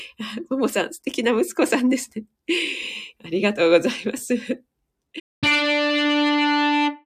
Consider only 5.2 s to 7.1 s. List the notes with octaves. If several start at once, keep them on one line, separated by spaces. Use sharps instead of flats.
D4 D5